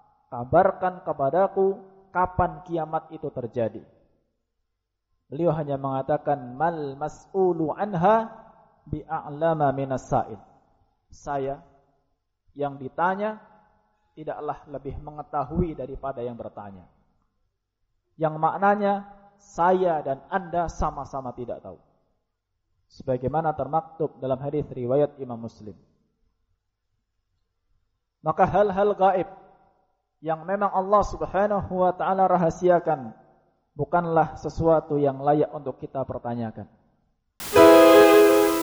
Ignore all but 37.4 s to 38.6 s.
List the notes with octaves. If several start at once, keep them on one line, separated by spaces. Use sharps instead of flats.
E4 G#4 B4 C5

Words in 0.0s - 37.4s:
Kabarkan kepadaku kapan kiamat itu terjadi. Beliau hanya mengatakan mal mas'ulu anha bi'a'lama minas sa'il. Saya yang ditanya tidaklah lebih mengetahui daripada yang bertanya. Yang maknanya saya dan Anda sama-sama tidak tahu. Sebagaimana termaktub dalam hadis riwayat Imam Muslim. Maka hal-hal gaib yang memang Allah Subhanahu wa taala rahasiakan bukanlah sesuatu yang layak untuk kita pertanyakan.